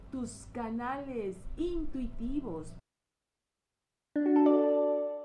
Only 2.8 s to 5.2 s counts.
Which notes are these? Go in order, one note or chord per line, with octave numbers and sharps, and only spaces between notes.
D4
F#4
A4
D5